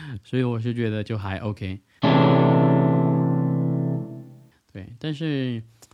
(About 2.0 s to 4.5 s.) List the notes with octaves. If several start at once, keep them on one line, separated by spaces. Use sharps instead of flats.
C3 E3 G#3 A3 C#4 D4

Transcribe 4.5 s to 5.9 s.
对，但是